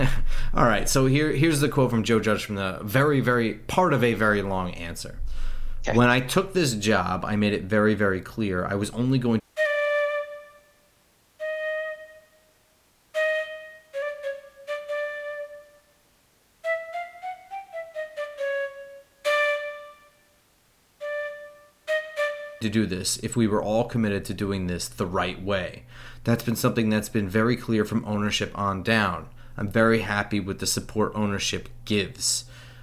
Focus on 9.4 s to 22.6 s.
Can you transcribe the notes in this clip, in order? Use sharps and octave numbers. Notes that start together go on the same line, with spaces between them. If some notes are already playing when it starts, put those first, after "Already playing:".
D#5
D5
D#5
D#5
C#5
D5
C#5
D5
D5
E5
F5
F#5
G5
E5
D#5
D5
C#5
D5
D5
D#5
D5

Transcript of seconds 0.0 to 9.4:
All right, so here here's the quote from Joe Judge from the very very part of a very long answer. Okay. When I took this job, I made it very very clear I was only going